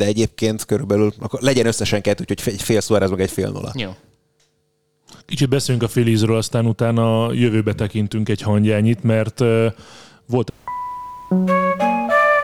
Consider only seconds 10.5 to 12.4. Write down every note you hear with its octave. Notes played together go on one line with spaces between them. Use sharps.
B5
F#3
C#5
A#3 D5 G#5
D5 E5